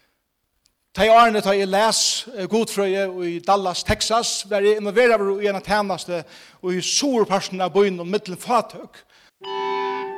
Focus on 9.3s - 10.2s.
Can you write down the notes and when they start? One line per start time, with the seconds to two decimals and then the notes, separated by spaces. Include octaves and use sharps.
9.45 C4 G4 A5 B5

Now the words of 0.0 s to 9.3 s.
Ta i årene ta i les godfrøye i Dallas, Texas, var jeg involverer i en av tjeneste og i sorparsen av byen og middelen fatøk.